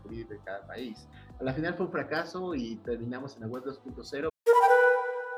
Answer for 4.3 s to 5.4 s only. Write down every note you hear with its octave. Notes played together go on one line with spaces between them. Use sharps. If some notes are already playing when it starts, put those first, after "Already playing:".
A#4
B5
G5
B4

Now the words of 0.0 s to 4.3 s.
jurídico de cada país. A la final fue un fracaso y terminamos en la web 2.0